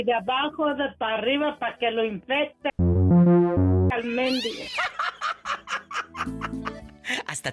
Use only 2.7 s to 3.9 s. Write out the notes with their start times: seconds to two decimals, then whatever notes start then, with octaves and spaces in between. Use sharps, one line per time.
2.79 F2
2.95 F#2
3.11 F3
3.26 F3
3.57 F#2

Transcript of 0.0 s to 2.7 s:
de abajo, de para arriba, para que lo infecte